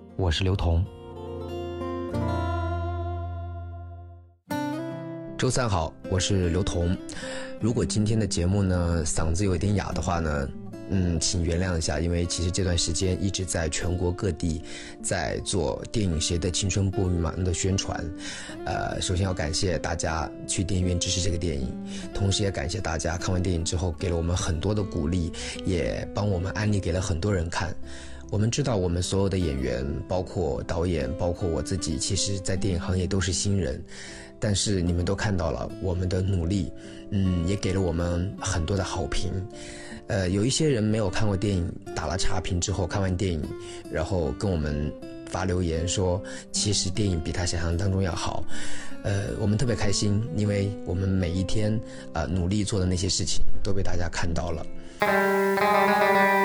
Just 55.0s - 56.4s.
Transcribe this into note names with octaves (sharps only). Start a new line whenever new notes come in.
G#3
G3
G3
G#3
G3
G#3
G3
G3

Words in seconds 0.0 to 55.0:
我是刘彤。周三好，我是刘彤。如果今天的节目呢嗓子有一点哑的话呢，嗯，请原谅一下，因为其实这段时间一直在全国各地在做电影《谁的青春不迷茫》的宣传。呃，首先要感谢大家去电影院支持这个电影，同时也感谢大家看完电影之后给了我们很多的鼓励，也帮我们安利给了很多人看。我们知道，我们所有的演员，包括导演，包括我自己，其实在电影行业都是新人。但是你们都看到了我们的努力，嗯，也给了我们很多的好评。呃，有一些人没有看过电影，打了差评之后，看完电影，然后跟我们发留言说，其实电影比他想象当中要好。呃，我们特别开心，因为我们每一天呃努力做的那些事情都被大家看到了。